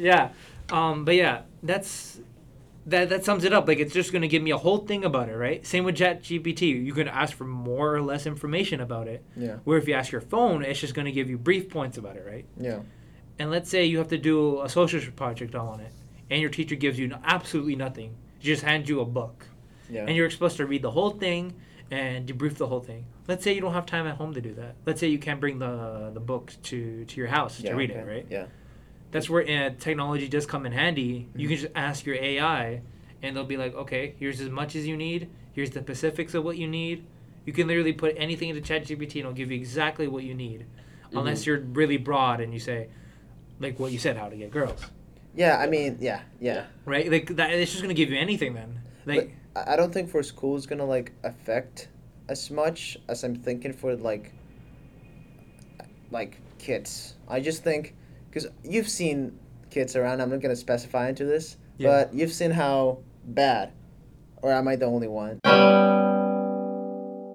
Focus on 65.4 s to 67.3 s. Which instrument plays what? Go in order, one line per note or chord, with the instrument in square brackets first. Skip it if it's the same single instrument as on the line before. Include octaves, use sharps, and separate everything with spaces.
[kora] G3 B3 C#4 G5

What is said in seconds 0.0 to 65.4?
Yeah, um, but yeah, that's that. That sums it up. Like it's just gonna give me a whole thing about it, right? Same with Chat GPT. You can ask for more or less information about it. Yeah. Where if you ask your phone, it's just gonna give you brief points about it, right? Yeah. and let's say you have to do a social project all on it, and your teacher gives you absolutely nothing, just hands you a book, Yeah. and you're supposed to read the whole thing and debrief the whole thing. Let's say you don't have time at home to do that. Let's say you can't bring the the book to to your house yeah, to read okay. it, right? Yeah. That's where uh, technology does come in handy. You can just ask your AI, and they'll be like, okay, here's as much as you need. Here's the specifics of what you need. You can literally put anything into ChatGPT, and it'll give you exactly what you need, unless you're really broad and you say, like what you said, how to get girls, Yeah. I mean, yeah. Yeah. right? Like that, it's just gonna give you anything then. Like, but I I don't think for school is gonna like affect as much as I'm thinking for like like kids. I just think because you've seen kids around. I'm not gonna specify into this, Yeah. but you've seen how bad, or am I the only one?